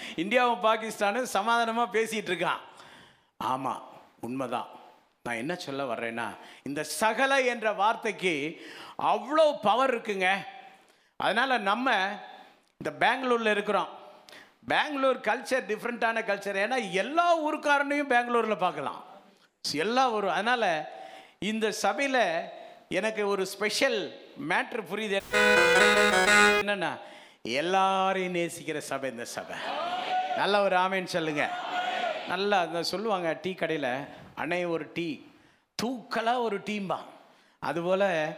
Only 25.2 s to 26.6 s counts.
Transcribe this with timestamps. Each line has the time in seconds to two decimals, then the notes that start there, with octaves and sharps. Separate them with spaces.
25.33 G#3 B4
25.56 F3
25.75 F#3
25.80 G#3
25.96 G#3
26.12 F#3
26.27 G#3 G#4